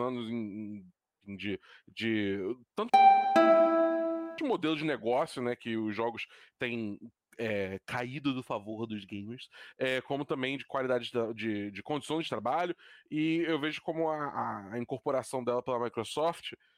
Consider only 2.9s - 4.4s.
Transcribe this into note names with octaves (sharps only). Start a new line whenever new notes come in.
G5
E4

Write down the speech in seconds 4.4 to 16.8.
de modelo de negócio, né, que os jogos têm é, caído do favor dos gamers, é, como também de qualidade de, de, de, condições de trabalho, e eu vejo como a, a, incorporação dela pela Microsoft